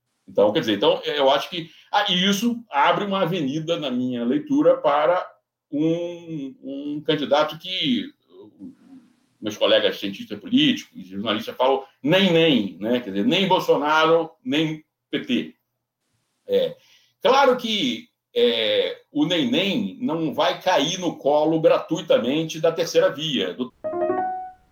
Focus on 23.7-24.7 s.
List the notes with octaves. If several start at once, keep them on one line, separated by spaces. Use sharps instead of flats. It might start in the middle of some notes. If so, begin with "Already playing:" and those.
D#5
F4
D#5
F#4
F#5